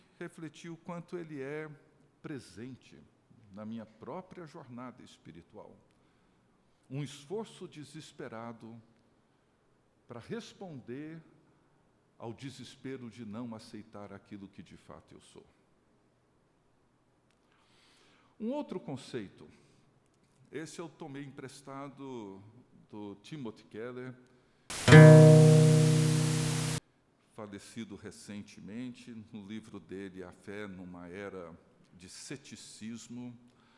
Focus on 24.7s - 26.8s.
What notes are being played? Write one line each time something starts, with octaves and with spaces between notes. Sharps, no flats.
B2 D#3